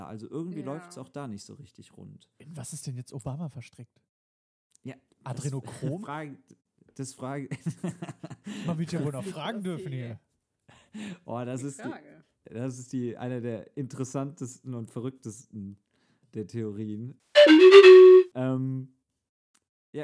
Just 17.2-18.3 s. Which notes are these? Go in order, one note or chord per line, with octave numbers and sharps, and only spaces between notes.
D5
D#4
F#4
G4
F#4